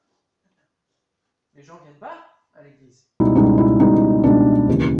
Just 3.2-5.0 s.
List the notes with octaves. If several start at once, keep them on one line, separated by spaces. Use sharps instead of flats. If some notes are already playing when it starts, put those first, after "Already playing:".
Already playing: C#2 B2 G3 D#4 E4
C#2 B2 G3 D#4
E4
C#2 B2 G3 D#4
C#2 B2 G3 D4
D#2 C#3 E3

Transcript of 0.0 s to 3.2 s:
Les gens viennent pas à l'église.